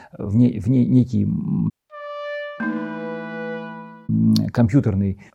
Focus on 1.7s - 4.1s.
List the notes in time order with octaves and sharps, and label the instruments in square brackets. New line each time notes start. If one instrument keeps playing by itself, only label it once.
[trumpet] D5
[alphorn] E3 [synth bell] A3 [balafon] A#3 D#4 [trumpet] B4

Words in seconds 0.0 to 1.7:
в, не, в не, некий